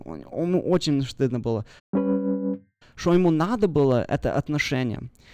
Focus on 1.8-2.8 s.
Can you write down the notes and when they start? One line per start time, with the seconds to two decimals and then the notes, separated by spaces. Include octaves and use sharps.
1.93 G3 C#4 B4